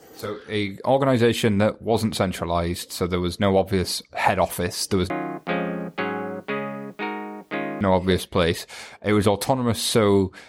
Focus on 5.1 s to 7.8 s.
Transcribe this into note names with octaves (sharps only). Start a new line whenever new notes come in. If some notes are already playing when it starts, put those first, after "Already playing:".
Already playing: D#3 F#3 C#4 F4
F2 F3 G#3 C#4
G#2 F#3 C#4 G#4 C#5
C#3 G#3 C#4 G#4
G#3 D#4 F#4 A#4
D#3 G#3 C#4 F4